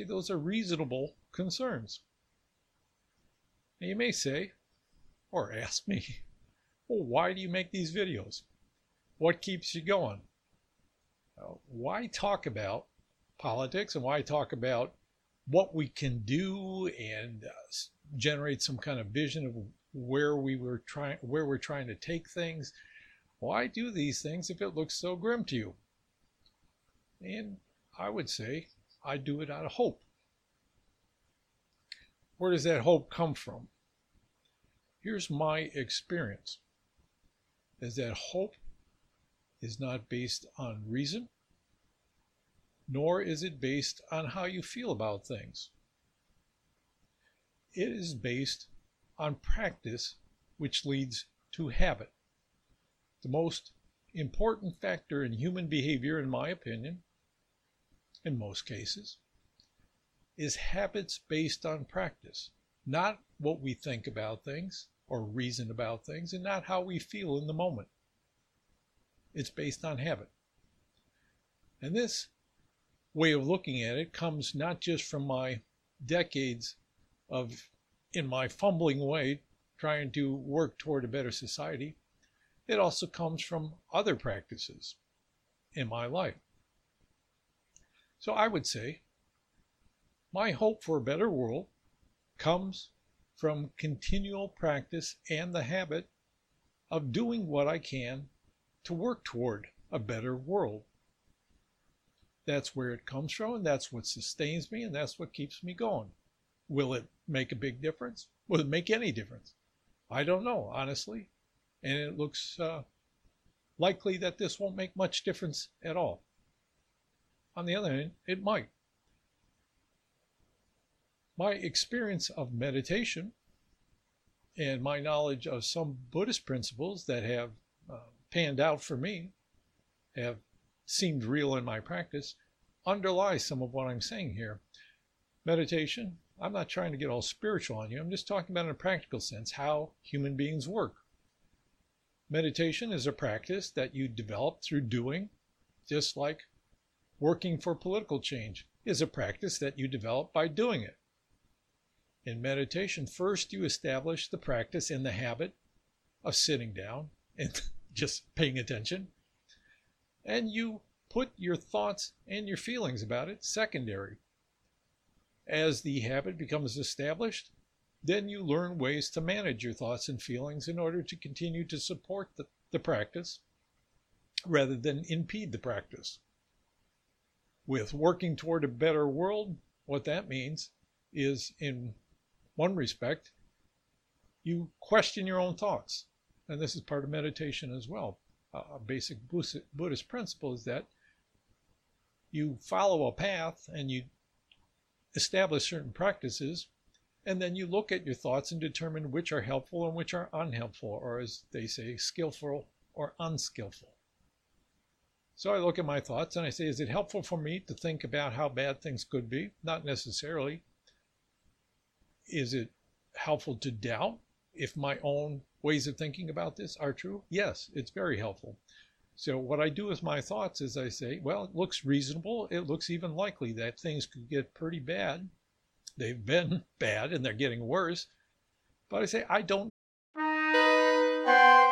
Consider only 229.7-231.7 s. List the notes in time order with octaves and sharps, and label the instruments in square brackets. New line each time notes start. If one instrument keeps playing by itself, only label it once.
[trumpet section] D#4
[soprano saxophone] B4
[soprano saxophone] B3 [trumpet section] C5 G5 C6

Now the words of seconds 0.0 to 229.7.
those are reasonable concerns. Now you may say, or ask me, well, why do you make these videos? What keeps you going? Why talk about politics and why talk about what we can do and uh, generate some kind of vision of where we were trying where we're trying to take things. Why do these things if it looks so grim to you? And i would say i do it out of hope. Where does that hope come from? Here's my experience is that hope is not based on reason, nor is it based on how you feel about things. It is based on practice, which leads to habit. The most important factor in human behavior, in my opinion, in most cases, is habits based on practice, not what we think about things or reason about things, and not how we feel in the moment. It's based on habit. And this way of looking at it comes not just from my decades of, in my fumbling way, trying to work toward a better society, it also comes from other practices in my life. So I would say my hope for a better world comes from continual practice and the habit of doing what I can to work toward a better world. That's where it comes from, and that's what sustains me, and that's what keeps me going. Will it make a big difference? Will it make any difference? I don't know, honestly. And it looks uh, likely that this won't make much difference at all. On the other hand, it might. My experience of meditation and my knowledge of some Buddhist principles that have uh, panned out for me, have seemed real in my practice, underlie some of what I'm saying here. Meditation, I'm not trying to get all spiritual on you. I'm just talking about in a practical sense how human beings work. Meditation is a practice that you develop through doing, just like working for political change is a practice that you develop by doing it. In meditation, first you establish the practice in the habit of sitting down and just paying attention. And you put your thoughts and your feelings about it secondary. As the habit becomes established, then you learn ways to manage your thoughts and feelings in order to continue to support the, the practice rather than impede the practice. With working toward a better world, what that means is, in one respect, you question your own thoughts. And this is part of meditation as well. a basic Buddhist principle is that you follow a path and you establish certain practices, and then you look at your thoughts and determine which are helpful and which are unhelpful, or as they say, skillful or unskillful. So I look at my thoughts and I say, is it helpful for me to think about how bad things could be? Not necessarily. Is it helpful to doubt if my own ways of thinking about this are true? Yes, it's very helpful. So what I do with my thoughts is I say, well, it looks reasonable. It looks even likely that things could get pretty bad. They've been bad and they're getting worse. But I say, I don't